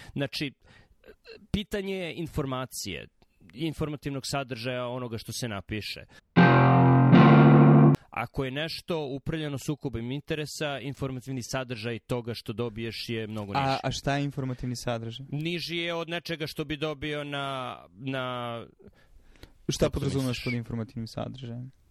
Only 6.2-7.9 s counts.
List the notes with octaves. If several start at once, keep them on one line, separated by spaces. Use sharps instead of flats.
C3 F3 C4 G4
D3 A3 C4 F4